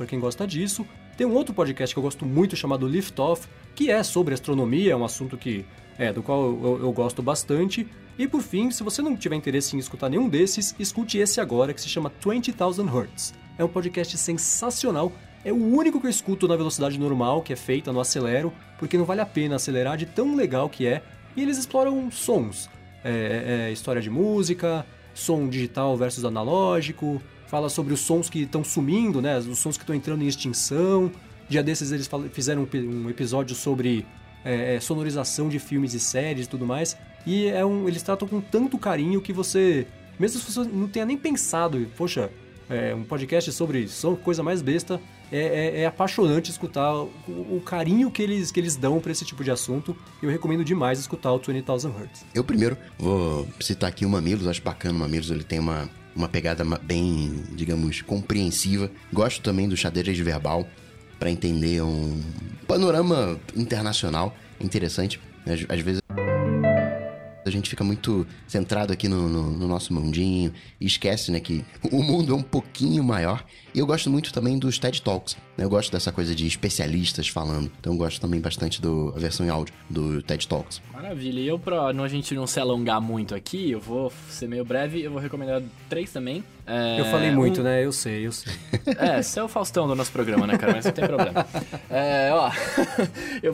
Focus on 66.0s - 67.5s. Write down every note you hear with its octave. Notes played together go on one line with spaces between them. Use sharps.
G2
B4
D3 C5
A3
G2 E5
D5